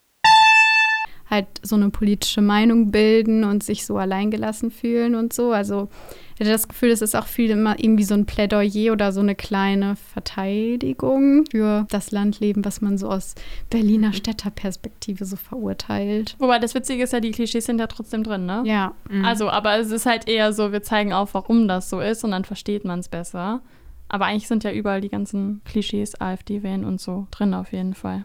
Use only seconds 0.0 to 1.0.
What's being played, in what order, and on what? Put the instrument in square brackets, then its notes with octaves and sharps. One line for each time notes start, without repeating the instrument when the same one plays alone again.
[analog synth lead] A5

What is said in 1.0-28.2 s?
halt so eine politische Meinung bilden und sich so alleingelassen fühlen und so. Also ich hatte das Gefühl, es ist auch viel immer irgendwie so ein Plädoyer oder so eine kleine Verteidigung für das Landleben, was man so aus Berliner Städterperspektive so verurteilt. Wobei das Witzige ist ja, die Klischees sind ja trotzdem drin, ne? Ja. Also, aber es ist halt eher so, wir zeigen auf, warum das so ist und dann versteht man es besser. Aber eigentlich sind ja überall die ganzen Klischees, AfD-Wählen und so drin auf jeden Fall.